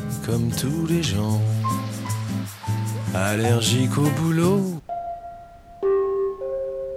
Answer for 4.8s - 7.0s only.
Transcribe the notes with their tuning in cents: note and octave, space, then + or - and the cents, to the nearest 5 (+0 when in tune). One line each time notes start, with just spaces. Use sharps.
F5 -20
G4 -5
C5 +40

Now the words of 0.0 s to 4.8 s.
comme tous les gens. Allergique au boulot,